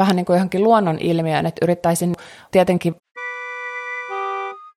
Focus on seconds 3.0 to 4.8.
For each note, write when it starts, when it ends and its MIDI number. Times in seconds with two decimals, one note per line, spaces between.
3.17 4.51 71
3.17 4.51 86
3.17 4.02 95
4.10 4.50 67
4.10 4.68 87